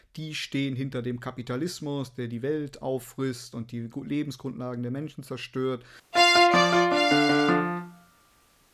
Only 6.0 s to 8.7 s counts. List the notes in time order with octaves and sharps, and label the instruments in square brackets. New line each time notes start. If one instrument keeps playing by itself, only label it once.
[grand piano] F4 [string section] F5
[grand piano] F4
[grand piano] F3 [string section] D5
[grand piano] F4
[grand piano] D4 [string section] F5
[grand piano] D3
D3
F3